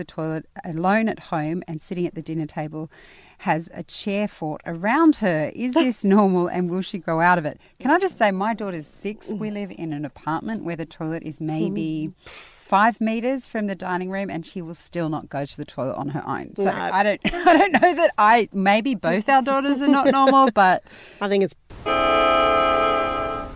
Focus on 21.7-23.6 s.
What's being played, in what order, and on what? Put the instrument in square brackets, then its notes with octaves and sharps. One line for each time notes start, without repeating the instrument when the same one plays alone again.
[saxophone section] D3 A3 C4 E4 G#4